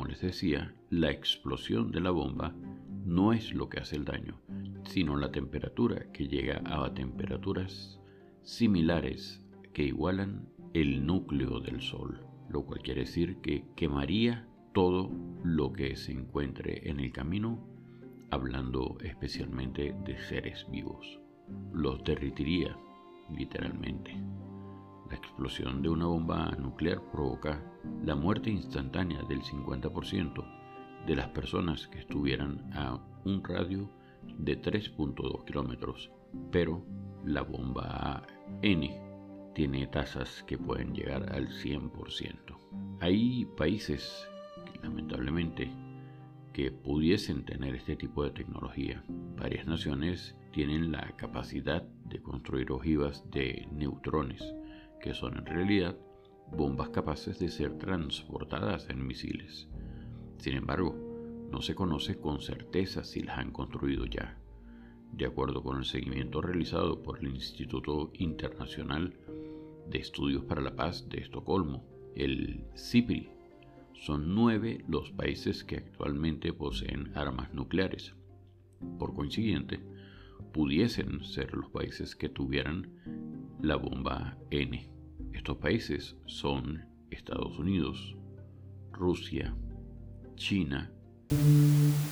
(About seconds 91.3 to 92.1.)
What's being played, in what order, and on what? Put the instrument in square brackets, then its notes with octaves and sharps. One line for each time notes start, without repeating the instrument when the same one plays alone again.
[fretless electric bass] D3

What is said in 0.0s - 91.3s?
les decía, la explosión de la bomba no es lo que hace el daño, sino la temperatura que llega a temperaturas similares que igualan el núcleo del Sol, lo cual quiere decir que quemaría todo lo que se encuentre en el camino, hablando especialmente de seres vivos. Los derritiría, literalmente. La explosión de una bomba nuclear provoca la muerte instantánea del 50% de las personas que estuvieran a un radio de 3.2 kilómetros, pero la bomba N tiene tasas que pueden llegar al 100%. Hay países, lamentablemente, que pudiesen tener este tipo de tecnología. Varias naciones tienen la capacidad de construir ojivas de neutrones, que son en realidad bombas capaces de ser transportadas en misiles. Sin embargo, no se conoce con certeza si las han construido ya. De acuerdo con el seguimiento realizado por el Instituto Internacional de Estudios para la Paz de Estocolmo, el CIPRI, son nueve los países que actualmente poseen armas nucleares. Por consiguiente, pudiesen ser los países que tuvieran la bomba N. Estos países son Estados Unidos, Rusia, China,